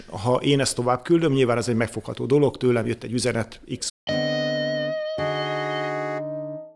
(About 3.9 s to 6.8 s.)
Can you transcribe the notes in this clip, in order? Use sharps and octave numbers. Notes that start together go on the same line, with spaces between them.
D3 B3 C4 D#5
D3 D#4 F#4 G#4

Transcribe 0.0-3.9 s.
Ha én ezt tovább küldöm, nyilván ez egy megfogható dolog, tőlem jött egy üzenet X